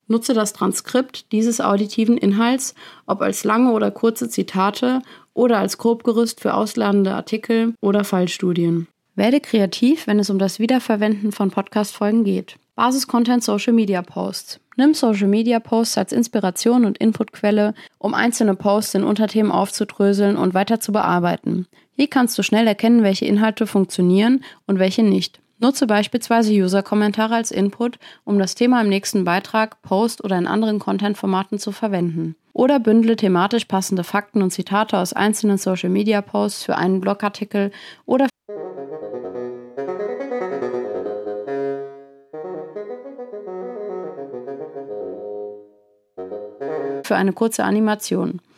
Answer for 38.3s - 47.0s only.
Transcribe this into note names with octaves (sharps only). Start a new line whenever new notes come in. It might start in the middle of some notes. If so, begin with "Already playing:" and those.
G#3
D#3
F#3
C#3
D#3
G#2
B2
F#2
B2
C#3
F#3
G#3
B3
C#4
B3
F#3
C#3
B2
B2
G#2
F#2
G#2
G#2
C#3
D#3
F#3
D#3
G#3
B3
C#4
B3
G#3
F#3
B3
G#3
F#3
D#3
C#3
B2
C#3
D#3
C#3
G#2
F#2
G#2
F#2
G#2
C#3
D#3
C#3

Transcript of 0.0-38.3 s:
Nutze das Transkript dieses auditiven Inhalts, ob als lange oder kurze Zitate oder als Grobgerüst für ausladende Artikel oder Fallstudien. Werde kreativ, wenn es um das Wiederverwenden von Podcast-Folgen geht. Basis-Content Social Media Posts. Nimm Social Media Posts als Inspiration und Inputquelle, um einzelne Posts in Unterthemen aufzudröseln und weiter zu bearbeiten. Hier kannst du schnell erkennen, welche Inhalte funktionieren und welche nicht. Nutze beispielsweise User-Kommentare als Input, um das Thema im nächsten Beitrag, Post oder in anderen Content-Formaten zu verwenden. Oder bündle thematisch passende Fakten und Zitate aus einzelnen Social-Media-Posts für einen Blogartikel oder